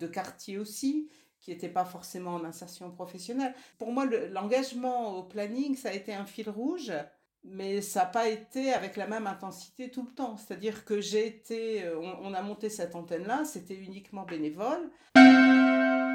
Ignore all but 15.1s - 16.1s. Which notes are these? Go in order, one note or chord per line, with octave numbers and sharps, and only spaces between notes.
C4 E5 F#5 F6 G6 C#7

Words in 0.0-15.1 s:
de quartier aussi, qui n'étaient pas forcément en insertion professionnelle. Pour moi, l'engagement au planning, ça a été un fil rouge mais ça n'a pas été avec la même intensité tout le temps. C'est-à-dire que j'ai été, euh, on, a monté cette antenne-là, c'était uniquement bénévole.